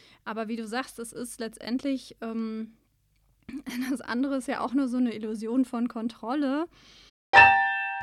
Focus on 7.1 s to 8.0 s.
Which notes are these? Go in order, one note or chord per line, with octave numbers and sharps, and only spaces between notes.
G5 A#5 A6 E7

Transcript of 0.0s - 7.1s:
Aber wie du sagst, es ist letztendlich ähm, das andere ist ja auch nur so eine Illusion von Kontrolle